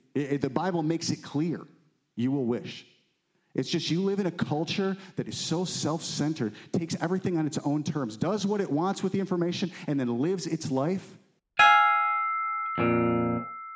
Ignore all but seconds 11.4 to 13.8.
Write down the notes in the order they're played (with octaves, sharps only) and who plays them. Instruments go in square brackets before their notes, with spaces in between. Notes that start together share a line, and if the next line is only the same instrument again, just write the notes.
[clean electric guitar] F5 G#5 [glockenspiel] E6 C7
[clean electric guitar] F2 A#2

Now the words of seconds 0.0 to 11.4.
it, it the Bible makes it clear you will wish. It's just you live in a culture that is so self centered, takes everything on its own terms, does what it wants with the information, and then lives its life.